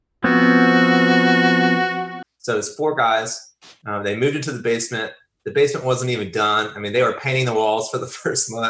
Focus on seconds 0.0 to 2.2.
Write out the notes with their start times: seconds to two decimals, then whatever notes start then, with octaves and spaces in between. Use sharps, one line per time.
0.24 F3 B3 C4 F#4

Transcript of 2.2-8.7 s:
So it's four guys. Uh, they moved into the basement. The basement wasn't even done. I mean, they were painting the walls for the first month.